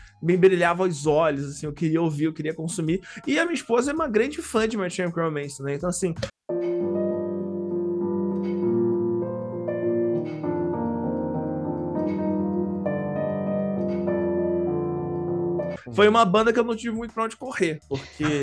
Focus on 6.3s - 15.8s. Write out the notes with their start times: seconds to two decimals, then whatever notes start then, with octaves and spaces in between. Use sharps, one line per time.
6.49 F3 D5
6.81 G2
6.95 D#5
7.11 G2
7.40 F3
7.71 F3
8.01 G2
8.32 F3
8.62 A#2
8.92 A#2
9.22 F3 C5
9.52 F3
9.68 D5
9.83 A#2
10.13 D#3
10.43 F2 D4
10.73 F2 A#3
11.03 D#3 C4
11.34 D#3 C4
11.64 F2 D4
11.95 G2 D#4
12.18 D#4
12.25 G2
12.40 F4
12.55 F3
12.63 F4
12.85 D3 D5
13.16 G2 D#5
13.46 G2 D#5
13.76 F2 D#5
14.07 F2 D5
14.37 F3 D#5
14.67 D3
14.98 F2
15.28 F2
15.59 F3 D5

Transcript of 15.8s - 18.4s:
foi uma banda que eu não tive muito pra onde correr, porque